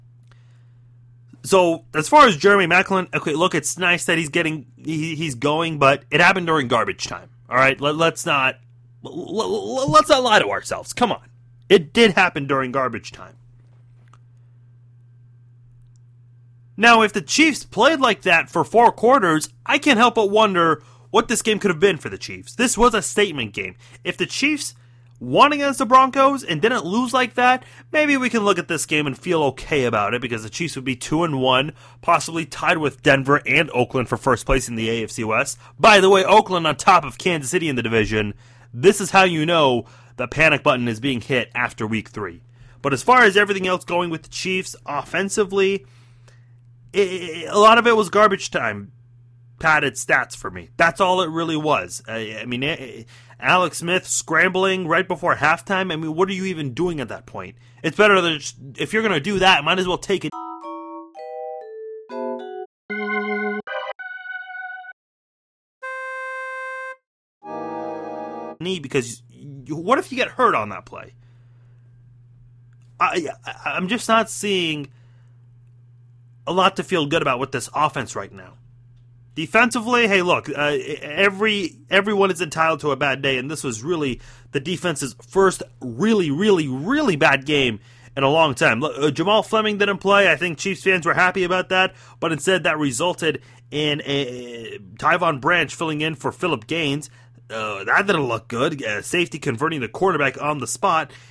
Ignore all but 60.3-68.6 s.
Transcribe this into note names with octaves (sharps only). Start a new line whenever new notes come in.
E4 F#5 A#5 B5 D#6 E6
E4 D5 A#5 C#6
B4 D#5 G5
A4
B3 F#4 G#4 C5 E5 A5
F#4 G#4 F#5
G#3 F#5 C6
C5 D5 D#5 G5 B5 F#6
F#5
C5
A2 E3 A#3 D#4 G4 G#5